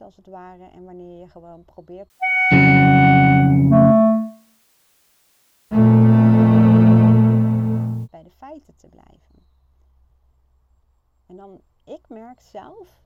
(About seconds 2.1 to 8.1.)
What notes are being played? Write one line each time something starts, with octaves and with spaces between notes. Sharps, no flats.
F#5
F2 C#3 F#3
A3
F2 A#2 A3